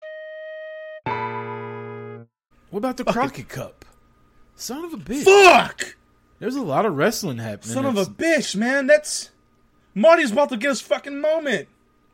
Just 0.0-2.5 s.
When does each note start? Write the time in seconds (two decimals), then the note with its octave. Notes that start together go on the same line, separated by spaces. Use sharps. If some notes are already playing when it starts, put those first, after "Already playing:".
0.02 D#5
1.06 A#2 G#4 A5 B5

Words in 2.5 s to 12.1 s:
What about the Crockett Cup? Son of a bitch! Fuck! There's a lot of wrestling happening. Son of a bitch, man. That's Marty's about to get his fucking moment.